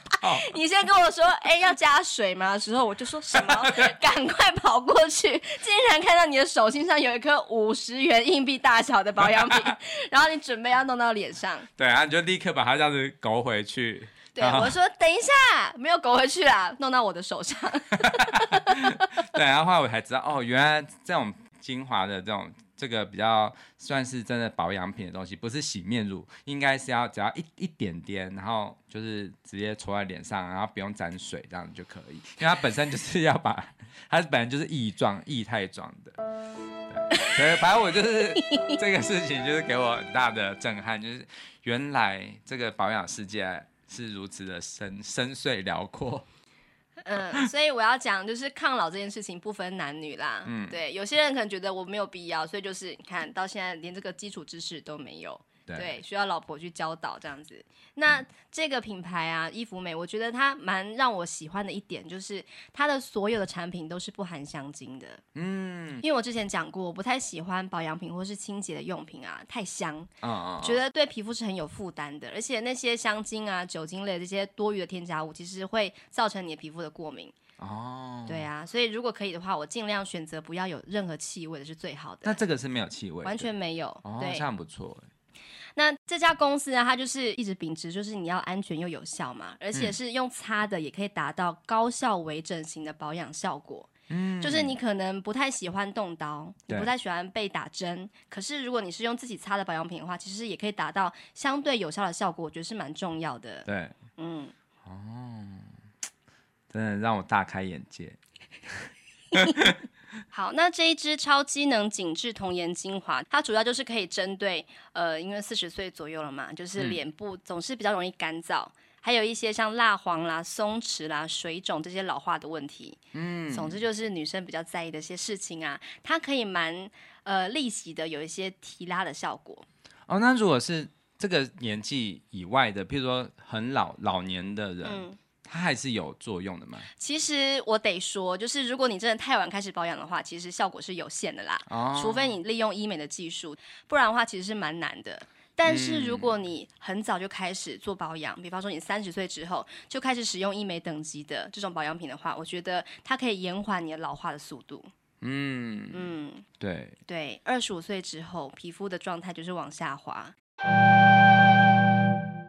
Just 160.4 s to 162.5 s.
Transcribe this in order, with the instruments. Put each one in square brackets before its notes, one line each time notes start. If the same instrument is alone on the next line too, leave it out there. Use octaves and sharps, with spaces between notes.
[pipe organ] A#2 E3 G3 [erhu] G5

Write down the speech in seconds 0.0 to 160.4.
泡。你先跟我说，哎，要加水吗？的时候我就说什么？赶快跑过去，竟然看到你的手心上有一颗五十元硬币大。小的保养品，然后你准备要弄到脸上，对啊，你就立刻把它这样子勾回去。对，我说等一下，没有勾回去啦，弄到我的手上。对，然后后来我才知道，哦，原来这种精华的这种这个比较算是真的保养品的东西，不是洗面乳，应该是要只要一一点点，然后就是直接搓在脸上，然后不用沾水，这样就可以，因为它本身就是要把它本来就是液状液态状的。对，反正我就是这个事情，就是给我很大的震撼，就是原来这个保养世界是如此的深深邃辽阔。嗯，所以我要讲，就是抗老这件事情不分男女啦。嗯，对，有些人可能觉得我没有必要，所以就是你看到现在连这个基础知识都没有。对，对，需要老婆去教导这样子。那这个品牌啊，伊芙美，我觉得它蛮让我喜欢的一点，就是它的所有的产品都是不含香精的。嗯，因为我之前讲过，我不太喜欢保养品或是清洁的用品啊，太香，觉得对皮肤是很有负担的。而且那些香精啊、酒精类这些多余的添加物，其实会造成你的皮肤的过敏。哦，对啊，所以如果可以的话，我尽量选择不要有任何气味的是最好的。那这个是没有气味，完全没有，哦，对，这样不错。那这家公司呢，它就是一直秉持，就是你要安全又有效嘛，而且是用擦的也可以达到高效微整形的保养效果。嗯，就是你可能不太喜欢动刀，你不太喜欢被打针，可是如果你是用自己擦的保养品的话，其实也可以达到相对有效的效果，我觉得是蛮重要的。对，嗯，哦，真的让我大开眼界。好，那这一支超机能紧致童颜精华，它主要就是可以针对呃，因为四十岁左右了嘛，就是脸部总是比较容易干燥，嗯、还有一些像蜡黄啦、松弛啦、水肿这些老化的问题。嗯，总之就是女生比较在意的一些事情啊，它可以蛮呃立即的有一些提拉的效果。哦，那如果是这个年纪以外的，譬如说很老老年的人。嗯它还是有作用的吗？其实我得说，就是如果你真的太晚开始保养的话，其实效果是有限的啦。哦，除非你利用医美的技术，不然的话其实是蛮难的。但是如果你很早就开始做保养，嗯、比方说你三十岁之后就开始使用医美等级的这种保养品的话，我觉得它可以延缓你的老化的速度。嗯嗯，对对，二十五岁之后皮肤的状态就是往下滑。